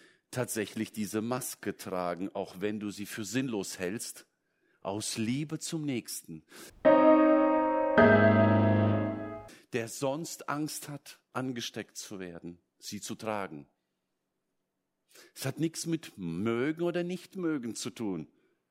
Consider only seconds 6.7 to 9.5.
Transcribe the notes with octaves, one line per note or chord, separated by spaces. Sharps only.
C4 D#4 C#5 D#5
G#2 A#3 G#4 E5 G6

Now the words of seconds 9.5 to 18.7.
der sonst Angst hat, angesteckt zu werden, sie zu tragen. Es hat nichts mit mögen oder nicht mögen zu tun.